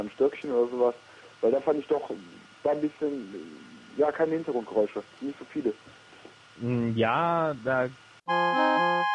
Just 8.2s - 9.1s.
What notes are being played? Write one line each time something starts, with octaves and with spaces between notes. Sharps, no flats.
F3 G#5 C6
C4 D#4
F3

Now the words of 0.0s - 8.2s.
am Stöckchen oder sowas. Weil da fand ich doch da ein bisschen, ja, keine Hintergrundgeräusche, nicht so viele. Mm, Ja, da